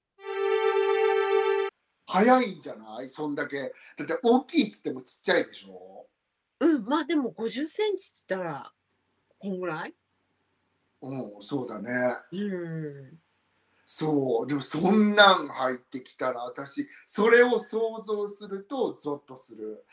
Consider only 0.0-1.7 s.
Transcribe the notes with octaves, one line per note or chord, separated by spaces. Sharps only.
G4 A4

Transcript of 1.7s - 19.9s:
早いんじゃない？そんだけ。だって大きいっつってもちっちゃいでしょ？うん、まあでも50センチって言ったら、こんぐらい？うん、そうだね。うん。そう、でもそんなん入ってきたら私、それを想像するとゾッとする。